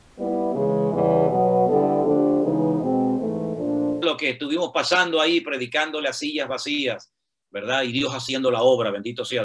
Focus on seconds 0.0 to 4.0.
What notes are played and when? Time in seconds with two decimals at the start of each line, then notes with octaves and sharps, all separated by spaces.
0.17 G3 B3 E4
0.53 C#3 E3 G#3
0.92 E2 C#3 E3 G3 B3
1.29 B2 F#3 B3
1.67 D3 G3 B3 E4 A4
2.05 D3 F3 A3 D4 G4
2.42 C#3 E3 G#3 B3 D#4
2.79 B2 G#3 C4
3.17 G#2 E3 A3
3.55 A#2 F3 A3 D4